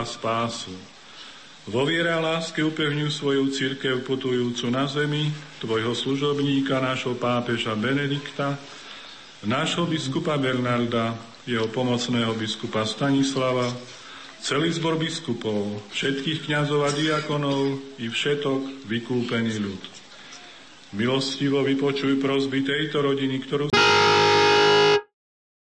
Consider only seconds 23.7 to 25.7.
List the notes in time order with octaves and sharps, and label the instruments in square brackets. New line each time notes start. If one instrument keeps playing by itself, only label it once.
[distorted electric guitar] G#4 A#4